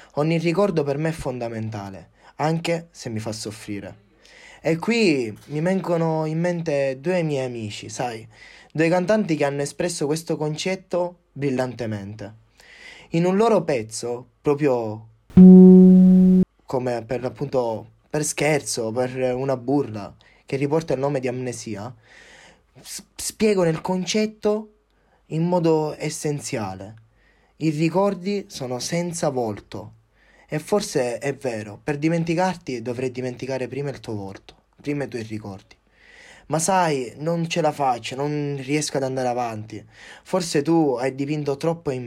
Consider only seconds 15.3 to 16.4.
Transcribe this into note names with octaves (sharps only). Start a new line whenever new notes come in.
F#3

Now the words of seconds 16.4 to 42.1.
come per appunto per scherzo, per una burla che riporta il nome di amnesia, spiegano il concetto in modo essenziale. I ricordi sono senza volto. E forse è vero, per dimenticarti dovrei dimenticare prima il tuo volto, prima i tuoi ricordi. Ma sai, non ce la faccio, non riesco ad andare avanti. Forse tu hai dipinto troppo in